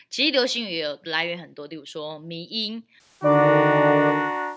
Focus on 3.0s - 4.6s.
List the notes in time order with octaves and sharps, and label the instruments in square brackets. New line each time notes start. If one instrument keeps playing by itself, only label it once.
[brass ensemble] D3 D#3 [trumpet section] D4 F#4 A#5 [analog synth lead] D5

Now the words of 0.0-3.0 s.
其实流行语有来源很多，例如说迷音，